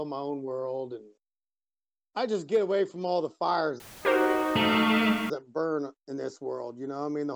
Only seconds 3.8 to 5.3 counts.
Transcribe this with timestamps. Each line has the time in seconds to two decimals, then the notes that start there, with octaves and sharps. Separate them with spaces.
4.05 D#4 F#4 G4 A#4 C5
4.56 A3 F5